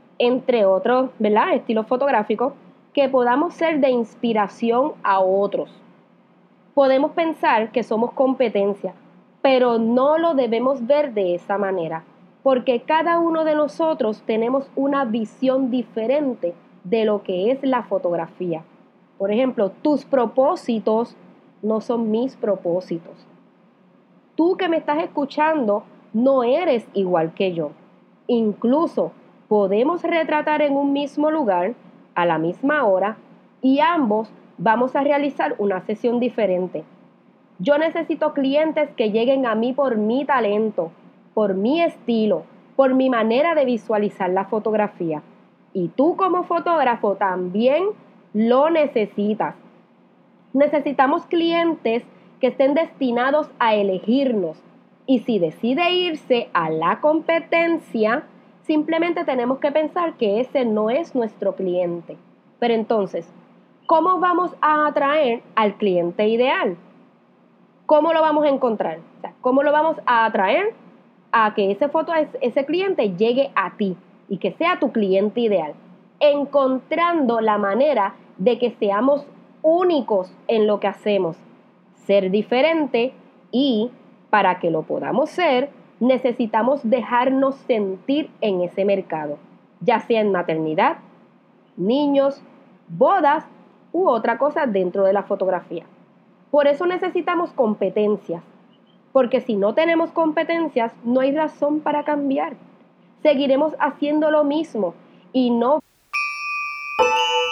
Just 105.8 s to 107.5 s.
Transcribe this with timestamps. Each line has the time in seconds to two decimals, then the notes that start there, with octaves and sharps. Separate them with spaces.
106.13 D6 D7 D#7
106.99 B4 A5 E6 E7
107.16 F7 F#7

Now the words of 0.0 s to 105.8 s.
entre otros, ¿verdad? Estilos fotográficos, que podamos ser de inspiración a otros podemos pensar que somos competencia, pero no lo debemos ver de esa manera, porque cada uno de nosotros tenemos una visión diferente de lo que es la fotografía. Por ejemplo, tus propósitos no son mis propósitos. Tú que me estás escuchando no eres igual que yo. Incluso podemos retratar en un mismo lugar, a la misma hora, y ambos vamos a realizar una sesión diferente. Yo necesito clientes que lleguen a mí por mi talento, por mi estilo, por mi manera de visualizar la fotografía. Y tú como fotógrafo también lo necesitas. Necesitamos clientes que estén destinados a elegirnos. Y si decide irse a la competencia, simplemente tenemos que pensar que ese no es nuestro cliente. Pero entonces, ¿cómo vamos a atraer al cliente ideal? ¿Cómo lo vamos a encontrar? ¿Cómo lo vamos a atraer a que ese, foto, ese cliente llegue a ti y que sea tu cliente ideal? Encontrando la manera de que seamos únicos en lo que hacemos, ser diferente y para que lo podamos ser, necesitamos dejarnos sentir en ese mercado, ya sea en maternidad, niños, bodas u otra cosa dentro de la fotografía. Por eso necesitamos competencias, porque si no tenemos competencias no hay razón para cambiar. Seguiremos haciendo lo mismo y no